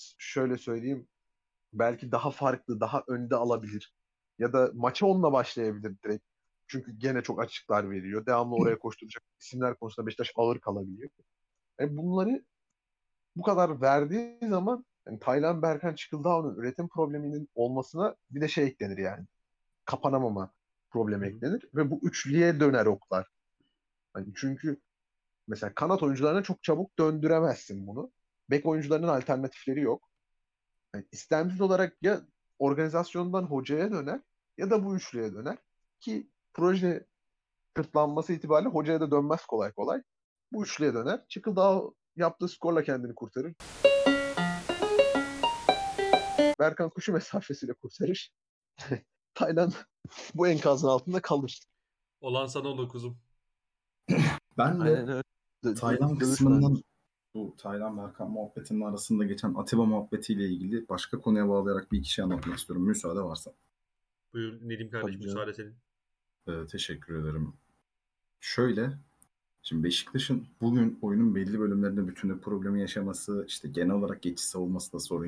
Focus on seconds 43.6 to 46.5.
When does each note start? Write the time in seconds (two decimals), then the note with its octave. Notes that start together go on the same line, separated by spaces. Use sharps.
43.84 C#5
44.06 C#4
44.37 F3
44.69 F4
44.82 G#4
44.99 C#5
45.15 C#4
45.43 A#5
45.69 G5
45.98 G4
46.13 G5
46.38 D4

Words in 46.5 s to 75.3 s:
Berkan kuşu mesafesiyle kurtarır. Tayland bu enkazın altında kalır. Olan sana olur kuzum. Ben de Taylan kısmından bu Taylan Berkan muhabbetinin arasında geçen Atiba muhabbetiyle ilgili başka konuya bağlayarak bir iki şey anlatmak istiyorum. Müsaade varsa. Buyur Nedim kardeşim Tabii müsaade senin. Ee, teşekkür ederim. Şöyle, şimdi Beşiktaş'ın bugün oyunun belli bölümlerinde bütünlük problemi yaşaması, işte genel olarak geçiş savunmasında sorun